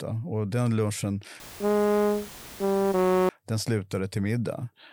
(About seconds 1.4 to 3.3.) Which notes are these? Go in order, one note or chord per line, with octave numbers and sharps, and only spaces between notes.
G#3
G3
F#3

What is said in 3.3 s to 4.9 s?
den slutade till middag.